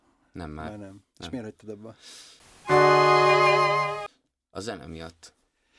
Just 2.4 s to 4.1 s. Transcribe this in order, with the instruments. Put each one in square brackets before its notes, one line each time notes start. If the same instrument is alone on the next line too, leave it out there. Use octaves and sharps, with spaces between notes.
[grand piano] D3 D5 [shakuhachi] F#4 [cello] G#4 D#5 [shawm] C6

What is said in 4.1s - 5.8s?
A zene miatt.